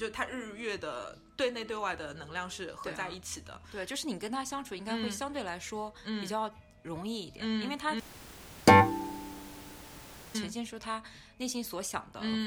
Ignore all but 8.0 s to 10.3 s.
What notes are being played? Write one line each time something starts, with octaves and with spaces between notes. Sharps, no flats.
G2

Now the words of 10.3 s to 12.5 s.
呈现出他内心所想的，嗯。